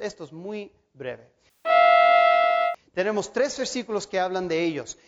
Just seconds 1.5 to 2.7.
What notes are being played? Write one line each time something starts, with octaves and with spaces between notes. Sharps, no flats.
E5 F5